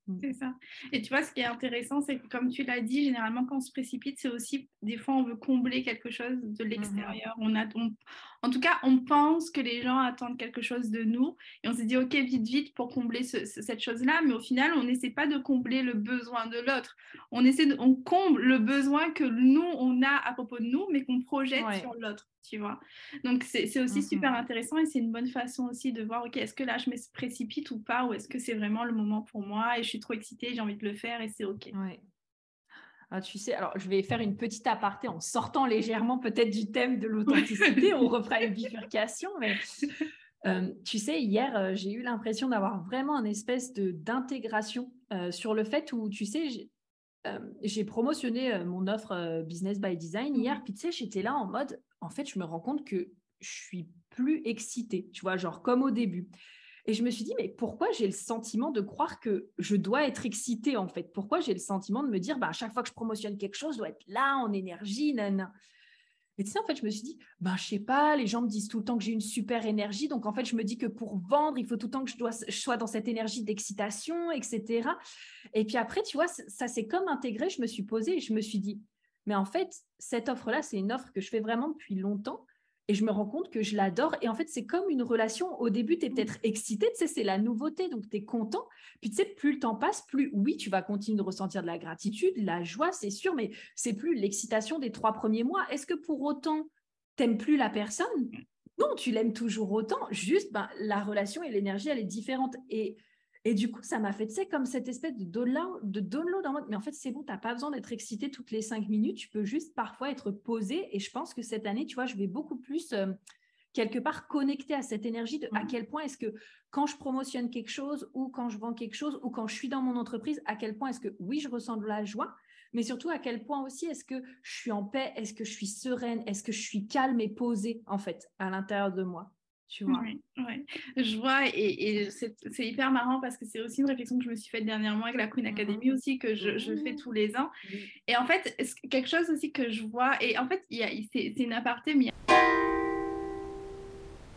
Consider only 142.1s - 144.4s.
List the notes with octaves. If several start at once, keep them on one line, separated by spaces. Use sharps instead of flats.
E4 F4 G4 A#4 D#5 F#5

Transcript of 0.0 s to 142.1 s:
Mm. C'est ça. Et tu vois, ce qui est intéressant, c'est que comme tu l'as dit, généralement, quand on se précipite, c'est aussi, des fois, on veut combler quelque chose de mm-hmm. l'extérieur. On a, en tout cas, on pense que les gens attendent quelque chose de nous et on se dit, OK, vite, vite pour combler cette chose-là. Mais au final, on n'essaie pas de combler le besoin de l'autre. On essaie on comble le besoin que nous, on a à propos de nous, mais qu'on projette sur l'autre tu vois. Donc, c'est aussi super mhm. intéressant et c'est une bonne façon aussi de voir, OK, est-ce que là, je me précipite ou pas, ou est-ce que c'est vraiment le moment pour moi? Et je suis trop excitée, j'ai envie de le faire et c'est OK. Ouais. Ah, tu sais, alors je vais faire une petite aparté en sortant légèrement peut-être du thème de l'authenticité, on refera une bifurcation, mais euh, tu sais, hier, euh, j'ai eu l'impression d'avoir vraiment une espèce d'intégration euh, sur le fait où, tu sais, j'ai promotionné mon offre Business by Design hier, mhm. puis tu sais, j'étais là en mode, en fait, je me rends compte que je suis plus excitée, tu vois, genre comme au début. Et je me suis dit, mais pourquoi j'ai le sentiment de croire que je dois être excitée, en fait? Pourquoi j'ai le sentiment de me dire, bah, à chaque fois que je promotionne quelque chose, je dois être là, en énergie, nan, Et tu sais, en fait, je me suis dit, ben, je sais pas, les gens me disent tout le temps que j'ai une super énergie. Donc, en fait, je me dis que pour vendre, il faut tout le temps que je, dois, je sois dans cette énergie d'excitation, etc. Et puis après, tu vois, ça s'est comme intégré. Je me suis posée et je me suis dit, mais en fait, cette offre-là, c'est une offre que je fais vraiment depuis longtemps et je me rends compte que je l'adore. Et en fait, c'est comme une relation. Au début, tu es peut-être excité, tu sais, c'est la nouveauté, donc tu es content. Puis tu sais, plus le temps passe, plus oui, tu vas continuer de ressentir de la gratitude, la joie, c'est sûr, mais c'est plus l'excitation des trois premiers mois. Est-ce que pour autant, t'aimes plus la personne? Non, tu l'aimes toujours autant. Juste, ben, la relation et l'énergie, elle est différente. Et et du coup, ça m'a fait, tu sais, comme cette espèce de download, de download en mode, mais en fait, c'est bon, tu n'as pas besoin d'être excité toutes les cinq minutes, tu peux juste parfois être posé. Et je pense que cette année, tu vois, je vais beaucoup plus, euh, quelque part, connecter à cette énergie de à mmh. quel point est-ce que quand je promotionne quelque chose ou quand je vends quelque chose ou quand je suis dans mon entreprise, à quel point est-ce que, oui, je ressens de la joie, mais surtout à quel point aussi est-ce que je suis en paix, est-ce que je suis sereine, est-ce que je suis calme et posée, en fait, à l'intérieur de moi tu vois. Oui, je vois, et, c'est hyper marrant parce que c'est aussi une réflexion que je me suis faite dernièrement avec la Queen mmh Academy aussi, que je, fais mmh. tous les ans. Et en fait, quelque chose aussi que je vois, et en fait, c'est une aparté, mais il y